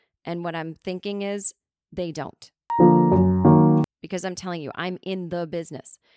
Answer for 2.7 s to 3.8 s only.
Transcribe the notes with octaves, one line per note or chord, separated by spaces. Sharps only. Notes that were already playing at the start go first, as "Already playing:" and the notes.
Already playing: A#5
D3 F3 A#3
F#2
D#3 F#3 A#3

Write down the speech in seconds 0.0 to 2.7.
And what I'm thinking is they don't.